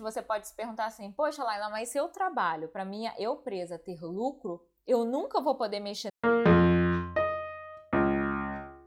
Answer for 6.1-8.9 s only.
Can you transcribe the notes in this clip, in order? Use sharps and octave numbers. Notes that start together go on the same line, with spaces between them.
A#3
F2
D#5
C#2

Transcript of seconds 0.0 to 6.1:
você pode se perguntar assim: poxa, Laila, mas se eu trabalho para minha eu presa ter lucro, eu nunca vou poder mexer